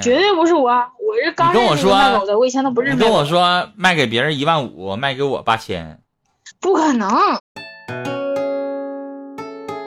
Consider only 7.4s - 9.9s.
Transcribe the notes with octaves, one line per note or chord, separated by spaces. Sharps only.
A5
B2
C#4
G#4
A4
G#4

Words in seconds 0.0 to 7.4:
绝对不是我，我是刚认识你跟我说卖狗的，我以前都不认识。你跟我，说卖给别人一万五，卖给我八千，不可能，